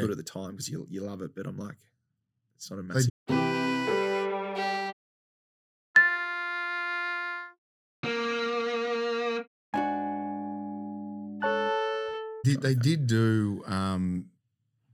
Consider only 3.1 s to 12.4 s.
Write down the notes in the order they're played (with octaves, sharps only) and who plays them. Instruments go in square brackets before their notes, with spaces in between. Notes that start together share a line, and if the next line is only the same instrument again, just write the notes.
[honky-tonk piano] C3 E3 [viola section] G4 [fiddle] B4
[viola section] G3 [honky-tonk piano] A4
[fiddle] G4
[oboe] F4 [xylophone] A6
[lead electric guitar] A#3
[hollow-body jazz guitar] G#2 D4 F#4 [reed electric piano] G#5
[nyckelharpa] A4 [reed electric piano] C#5 A5 F#6